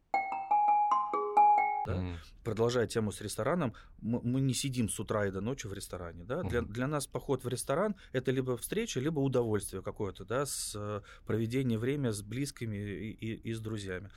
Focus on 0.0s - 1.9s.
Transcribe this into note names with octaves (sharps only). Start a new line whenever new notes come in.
G5
A#5
G#5
G#5
C6
G#4
G#5
G5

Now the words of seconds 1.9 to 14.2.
Да? Продолжая тему с рестораном, мы, мы не сидим с утра и до ночи в ресторане. Да? Mm. Для, для нас поход в ресторан– это либо встреча, либо удовольствие какое-то, да, с э, проведение времени с близкими и, и, и с друзьями.